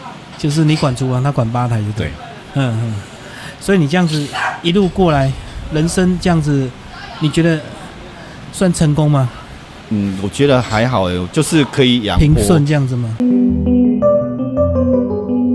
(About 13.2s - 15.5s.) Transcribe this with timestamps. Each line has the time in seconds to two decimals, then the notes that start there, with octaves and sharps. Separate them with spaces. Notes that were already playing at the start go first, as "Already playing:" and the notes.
Already playing: B3
13.31 G3
13.49 D#2
13.66 B3
13.85 G#3
14.02 B2 D5
14.21 B2
14.39 C4
14.57 F2 D5
14.75 B3 C5
14.93 G3 B4
15.10 G2 G#4
15.29 B3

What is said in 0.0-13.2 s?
就是你管厨房，他管吧台，就对。对，嗯嗯。所以你这样子一路过来，人生这样子，你觉得算成功吗？嗯，我觉得还好哎，就是可以养平活顺这样子吗？